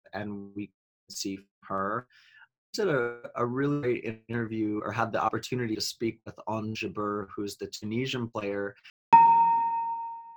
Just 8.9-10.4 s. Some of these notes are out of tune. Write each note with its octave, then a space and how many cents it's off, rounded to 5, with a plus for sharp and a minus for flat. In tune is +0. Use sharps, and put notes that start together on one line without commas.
A#5 -20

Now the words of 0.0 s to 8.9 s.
and we see her did a, a really great interview or had the opportunity to speak with Ons Jabeur, who's the Tunisian player.